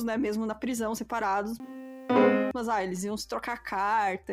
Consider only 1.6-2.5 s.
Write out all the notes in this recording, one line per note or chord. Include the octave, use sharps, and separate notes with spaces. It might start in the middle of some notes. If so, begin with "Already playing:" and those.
Already playing: C4
B3
G#3 C4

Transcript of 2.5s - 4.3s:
mas, ah, eles iam se trocar carta